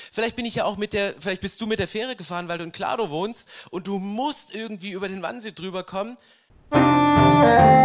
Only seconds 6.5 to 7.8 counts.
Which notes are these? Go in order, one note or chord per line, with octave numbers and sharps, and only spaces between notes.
F2 C3 F3 C4 D4 D#4
F2 C3 D#3
A#3
F2 C3 D#3 A3 C4